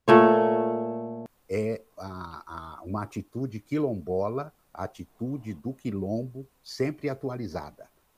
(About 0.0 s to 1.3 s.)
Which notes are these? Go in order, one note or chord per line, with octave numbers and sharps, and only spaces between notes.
A#2 A3 C#5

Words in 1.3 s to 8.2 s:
é a, a, uma atitude quilombola, a atitude do quilombo sempre atualizada.